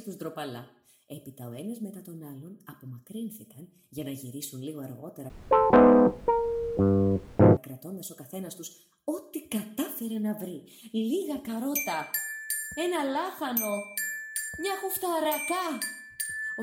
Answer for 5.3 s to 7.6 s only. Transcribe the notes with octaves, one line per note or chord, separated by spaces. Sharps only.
A4 C5
G#3 B3 D#4 C5 D5 E5
A#4
G2
G#2 B2 D#3 F3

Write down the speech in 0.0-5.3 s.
τους ντροπαλά. Έπειτα ο ένας μετά τον άλλον απομακρύνθηκαν για να γυρίσουν λίγο αργότερα